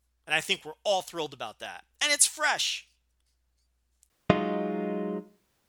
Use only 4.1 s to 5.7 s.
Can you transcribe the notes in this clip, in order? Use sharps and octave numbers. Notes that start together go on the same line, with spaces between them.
F#3 G#3 D#4 F4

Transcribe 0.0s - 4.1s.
And I think we're all thrilled about that. And it's fresh.